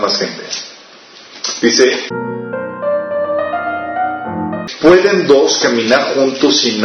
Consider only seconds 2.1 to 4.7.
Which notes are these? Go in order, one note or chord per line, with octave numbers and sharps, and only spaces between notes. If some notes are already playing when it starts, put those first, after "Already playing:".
Already playing: B2 F#3 A3 A#4
C5
D5
D5
D5
D#5
F5
F5
F#5
G#2 F3 A3
D#5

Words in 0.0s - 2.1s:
más gente. Dice,